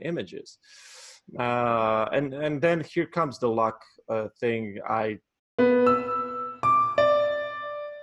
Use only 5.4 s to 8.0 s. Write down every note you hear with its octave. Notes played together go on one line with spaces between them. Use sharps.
B3
E6
D6
D5